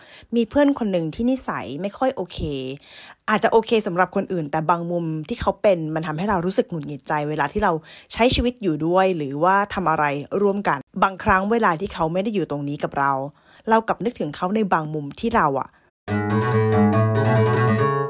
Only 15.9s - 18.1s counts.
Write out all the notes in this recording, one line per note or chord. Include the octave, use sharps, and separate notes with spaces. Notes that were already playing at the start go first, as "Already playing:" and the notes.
G#2
A2
B2
A2
G#2
A2
C#3
B2
A2
B2
C#3
B2
A2
C#3